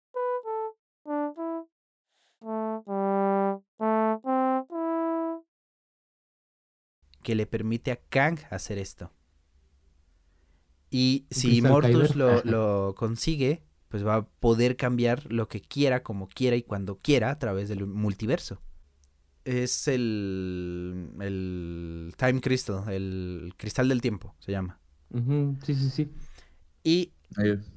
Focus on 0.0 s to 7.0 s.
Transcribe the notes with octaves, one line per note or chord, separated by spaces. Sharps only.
B4
A4
D4
E4
A3
G3
A3
C4
E4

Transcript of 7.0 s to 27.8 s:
que le permite a Kang hacer esto. Y si Mortus lo, lo consigue, pues va a poder cambiar lo que quiera, como quiera y cuando quiera a través del multiverso. Es el, el Time Crystal, el cristal del tiempo, se llama. Sí, sí, sí. Y Ahí.